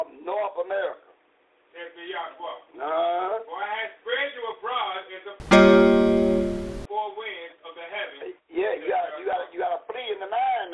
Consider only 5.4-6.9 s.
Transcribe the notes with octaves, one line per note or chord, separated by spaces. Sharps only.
G3 A#3 F4 G4 C#5 D#5